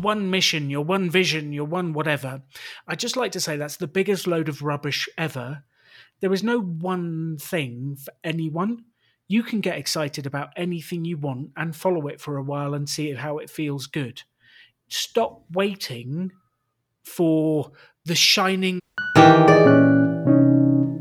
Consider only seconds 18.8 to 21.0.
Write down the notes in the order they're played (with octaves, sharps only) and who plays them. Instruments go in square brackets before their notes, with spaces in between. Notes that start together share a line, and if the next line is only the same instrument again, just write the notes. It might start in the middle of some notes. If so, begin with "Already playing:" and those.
[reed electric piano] F#6
[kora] D#3 E3 G4
[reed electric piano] G#4 D#5 [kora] D5
[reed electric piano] A#2 C#4 F#6
C3 C#4 D#4